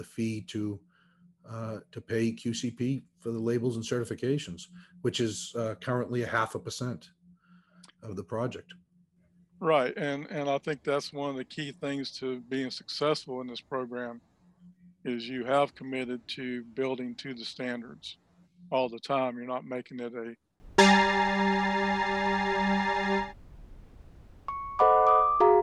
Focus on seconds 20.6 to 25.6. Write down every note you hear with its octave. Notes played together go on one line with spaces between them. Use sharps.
G3 G#5 A#5 A6 C7
C#6
A4 C5 D#5 F#5 B5 D6
D6 D#6
F#4 G#4 F5 A#5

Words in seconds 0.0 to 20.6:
fee to uh, to pay QCP for the labels and certifications, which is uh, currently a half a percent of the project. Right, and and I think that's one of the key things to being successful in this program is you have committed to building to the standards all the time. You're not making it a